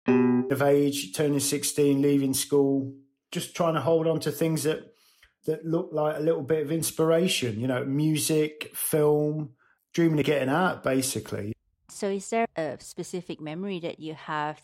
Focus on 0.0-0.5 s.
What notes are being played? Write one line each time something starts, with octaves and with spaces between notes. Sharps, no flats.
B2 G4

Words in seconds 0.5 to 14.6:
of age, turning 16, leaving school, just trying to hold on to things that, that looked like a little bit of inspiration, you know, music, film, dreaming of getting out, basically. So, is there a specific memory that you have